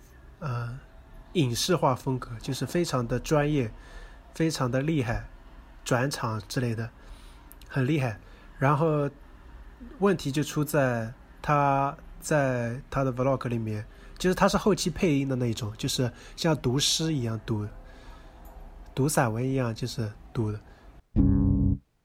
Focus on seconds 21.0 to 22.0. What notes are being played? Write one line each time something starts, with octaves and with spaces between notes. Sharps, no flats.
F#1 C2 G2 C#4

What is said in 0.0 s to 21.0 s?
呃影视化风格，就是非常的专业，非常的厉害，转场之类的很厉害。然后 问题就出在他在他的 vlog 里面。就是他是后期配音的那种，就是像读诗一样读，读散文一样就是读的。